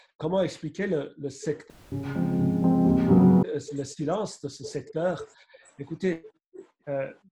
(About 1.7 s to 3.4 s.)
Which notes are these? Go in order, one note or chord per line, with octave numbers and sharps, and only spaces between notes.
C#3
F3 G#3 C4
C#3
F3 G#3 C4
D#2
C#3 F#3 B3